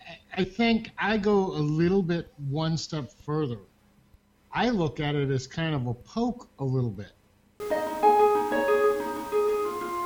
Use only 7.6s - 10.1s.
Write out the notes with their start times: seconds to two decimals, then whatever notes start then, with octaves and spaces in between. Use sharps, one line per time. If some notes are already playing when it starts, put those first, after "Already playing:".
Already playing: G#4
7.70 D#4 D#5
7.87 D#4
8.02 G#4 G#5
8.19 G#4
8.35 D#4
8.51 D#4 C#5
8.68 G#4
8.84 G#4
9.00 D#4
9.16 D#4
9.32 G#4
9.48 G#4
9.65 F4
9.81 F4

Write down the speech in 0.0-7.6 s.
I- think I go a little bit one step further. I look at it as kind of a poke a little bit.